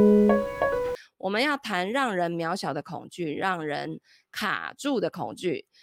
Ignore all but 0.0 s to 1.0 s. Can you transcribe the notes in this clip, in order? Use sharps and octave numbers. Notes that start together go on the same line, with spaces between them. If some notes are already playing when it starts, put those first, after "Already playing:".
Already playing: G#3 B4
C#5
C#5
B4